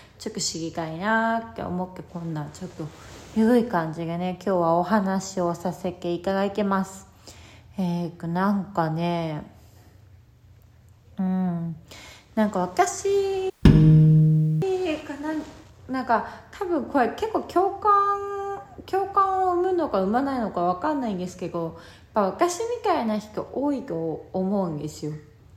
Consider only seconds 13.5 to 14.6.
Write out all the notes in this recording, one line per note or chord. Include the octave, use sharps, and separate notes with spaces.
D#3